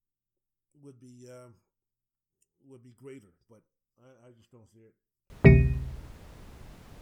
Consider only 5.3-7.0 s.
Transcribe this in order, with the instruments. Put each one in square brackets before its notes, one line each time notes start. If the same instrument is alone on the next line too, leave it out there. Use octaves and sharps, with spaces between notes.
[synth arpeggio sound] A1 D2 C3 A#6 C#7 D#7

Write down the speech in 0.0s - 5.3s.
would be uh, would be greater. But I, I just don't see it.